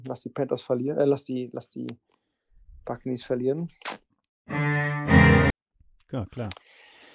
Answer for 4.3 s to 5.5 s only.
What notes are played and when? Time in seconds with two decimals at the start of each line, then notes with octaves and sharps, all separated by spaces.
4.50 D3
5.07 E2 G#2 C#3 C4 A#4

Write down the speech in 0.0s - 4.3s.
Lass die Panthers verlieren, äh, lass die, lass die Buccaneers verlieren.